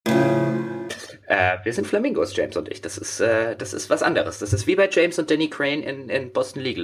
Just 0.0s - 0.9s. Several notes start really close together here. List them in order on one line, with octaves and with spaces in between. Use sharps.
A2 C#3 F3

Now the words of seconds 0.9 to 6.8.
Äh, wir sind Flamingos, James und ich. Das ist, äh, das ist was anderes. Das ist wie bei James und Danny Crane in, in Boston Legal.